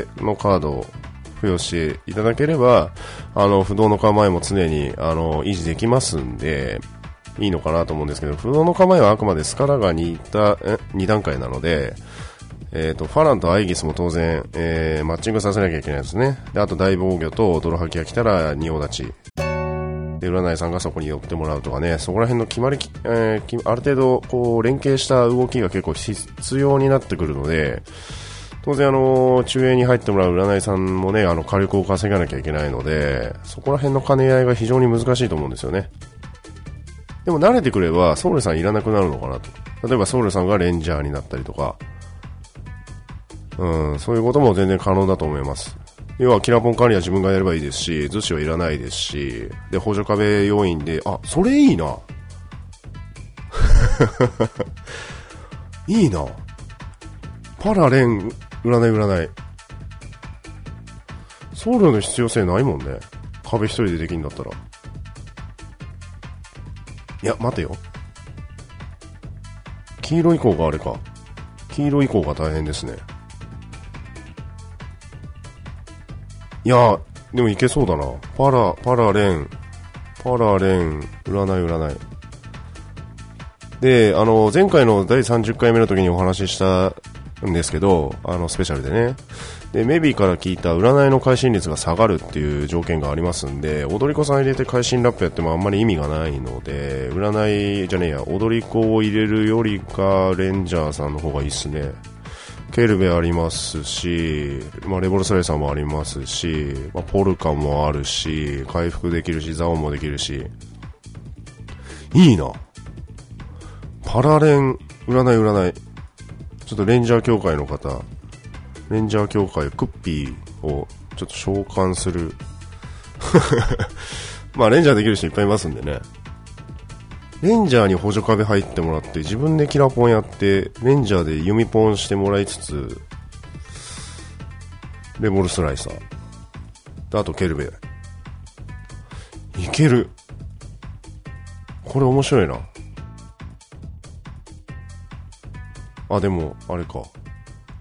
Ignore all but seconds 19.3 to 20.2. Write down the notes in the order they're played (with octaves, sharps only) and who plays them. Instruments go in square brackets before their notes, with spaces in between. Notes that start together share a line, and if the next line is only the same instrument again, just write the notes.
[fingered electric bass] D#2 [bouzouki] F#4 C#5 A5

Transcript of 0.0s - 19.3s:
のカードを付与していただければ、あの、不動の構えも常に、あの、維持できますんで、いいのかなと思うんですけど、不動の構えはあくまでスカラが 2, 2段階なので、えっ、と、ファランとアイギスも当然、えー、マッチングさせなきゃいけないですね。で、あと大防御と泥吐きが来たら仁王立ち。